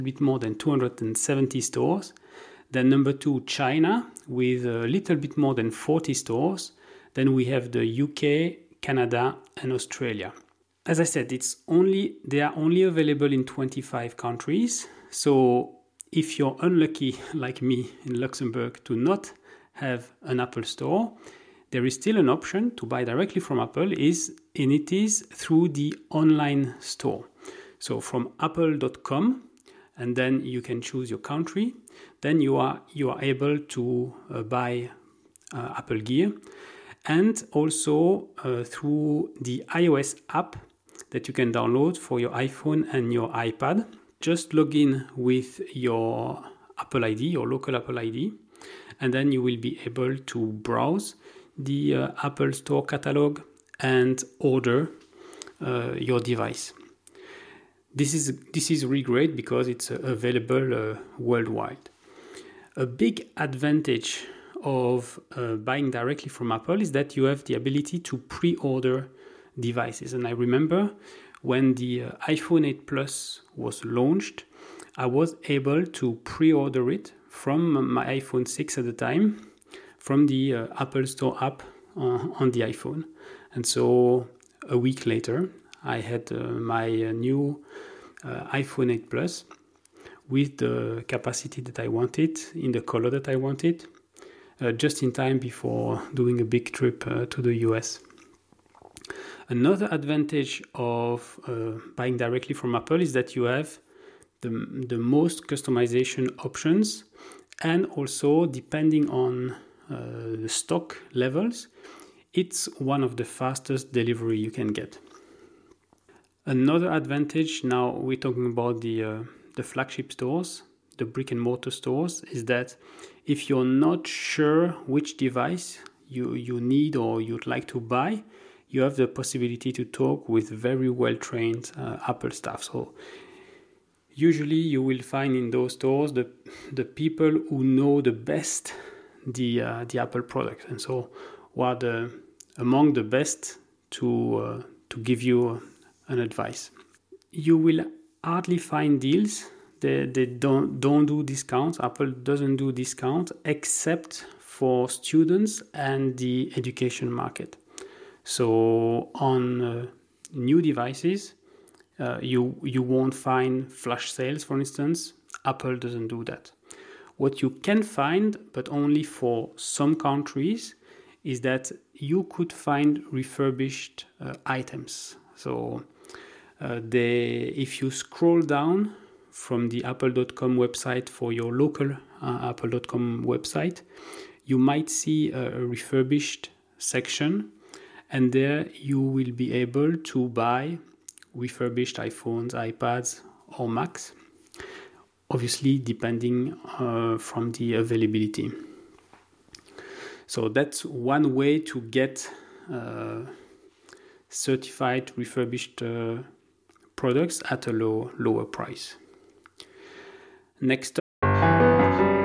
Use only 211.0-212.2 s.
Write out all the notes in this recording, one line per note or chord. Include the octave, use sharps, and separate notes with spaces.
G1
E3
B3
F#2
G3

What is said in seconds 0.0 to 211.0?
bit more than 270 stores. Then number two, China with a little bit more than 40 stores. Then we have the UK, Canada, and Australia. As I said, it's only they are only available in 25 countries. So if you're unlucky like me in Luxembourg to not have an Apple store, there is still an option to buy directly from Apple is and it is through the online store. So from apple.com and then you can choose your country. Then you are you are able to uh, buy uh, Apple Gear and also uh, through the iOS app that you can download for your iPhone and your iPad. Just log in with your Apple ID, your local Apple ID, and then you will be able to browse the uh, Apple Store catalog and order uh, your device. This is this is really great because it's uh, available uh, worldwide. A big advantage of uh, buying directly from Apple is that you have the ability to pre-order devices. And I remember when the uh, iPhone 8 Plus was launched, I was able to pre-order it from my iPhone 6 at the time from the uh, Apple Store app uh, on the iPhone. And so a week later, I had uh, my uh, new iPhone 8 Plus with the capacity that I wanted in the color that I wanted uh, just in time before doing a big trip uh, to the US. Another advantage of uh, buying directly from Apple is that you have the, the most customization options, and also depending on uh, the stock levels, it's one of the fastest delivery you can get. Another advantage now we're talking about the uh, the flagship stores the brick and mortar stores is that if you're not sure which device you, you need or you'd like to buy, you have the possibility to talk with very well trained uh, Apple staff. So usually you will find in those stores the the people who know the best the uh, the Apple product, and so who are the among the best to uh, to give you an advice. You will hardly find deals they, they don't don't do discounts. Apple doesn't do discounts except for students and the education market. So on uh, new devices, uh, you you won't find flash sales, for instance. Apple doesn't do that. What you can find, but only for some countries, is that you could find refurbished uh, items. So uh, they, if you scroll down from the apple.com website for your local uh, apple.com website, you might see a, a refurbished section, and there you will be able to buy refurbished iPhones, iPads, or Macs. obviously depending uh, from the availability. So that's one way to get uh, certified refurbished uh, products at a low lower price. Next